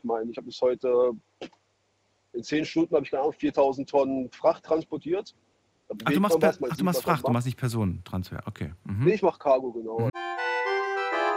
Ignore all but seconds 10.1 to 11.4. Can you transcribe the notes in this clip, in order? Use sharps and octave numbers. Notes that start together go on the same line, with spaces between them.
F4 G5
B4 F#5 A5
G4 C6
G4
B4 G5 E6
E4 F4 G#4 D5 G5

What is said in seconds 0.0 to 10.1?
meine, ich habe bis heute in zehn Stunden habe ich Ahnung, 4000 Tonnen Fracht transportiert. Ach, du machst, per Ach, du machst Fracht, du machst nicht Personentransfer. Okay. Mhm. Nee, ich mache Cargo, genau. Mhm.